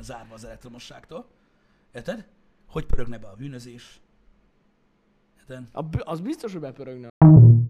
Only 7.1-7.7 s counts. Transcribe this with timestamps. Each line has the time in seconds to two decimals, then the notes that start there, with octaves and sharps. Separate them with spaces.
7.22 D#3
7.36 A#2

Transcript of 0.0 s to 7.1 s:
zárva az elektromosságtól. Érted? Hogy pörögne be a bűnözés? Érted? A, az biztos, hogy bepörögne.